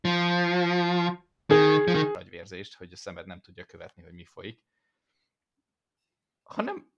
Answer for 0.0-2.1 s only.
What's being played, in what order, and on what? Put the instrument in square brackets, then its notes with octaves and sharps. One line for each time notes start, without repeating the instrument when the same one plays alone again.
[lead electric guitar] F3
[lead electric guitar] D#3 [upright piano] G#4
[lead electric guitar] F3
D#3